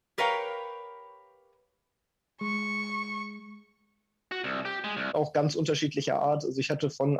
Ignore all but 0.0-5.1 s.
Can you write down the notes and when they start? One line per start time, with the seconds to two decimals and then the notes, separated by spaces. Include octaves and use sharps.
0.18 G4 A#4 B4 C#5 F5 G5
2.41 G#3 C#6
4.31 F#4
4.44 C2
4.65 G4
4.84 G#3
4.97 C2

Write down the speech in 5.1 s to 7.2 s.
auch ganz unterschiedlicher Art. Also ich hatte von